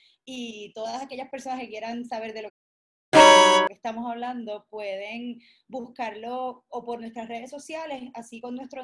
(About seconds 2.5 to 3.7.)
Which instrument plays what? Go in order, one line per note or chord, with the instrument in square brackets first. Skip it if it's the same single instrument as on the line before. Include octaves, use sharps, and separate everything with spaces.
[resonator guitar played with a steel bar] F#3 G3 D#4 [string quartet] C#5 B5